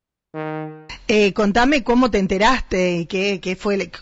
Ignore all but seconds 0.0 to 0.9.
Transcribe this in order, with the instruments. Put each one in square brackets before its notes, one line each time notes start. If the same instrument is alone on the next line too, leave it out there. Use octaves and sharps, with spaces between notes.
[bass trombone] D#3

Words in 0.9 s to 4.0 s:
Eh, contame cómo te enteraste y qué, qué fue,